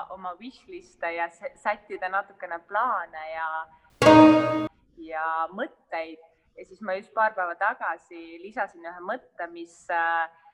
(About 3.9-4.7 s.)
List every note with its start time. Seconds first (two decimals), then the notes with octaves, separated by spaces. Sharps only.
4.02 C#4
4.06 D#4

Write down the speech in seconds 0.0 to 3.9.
oma wish list'e ja sättida natukene plaane ja,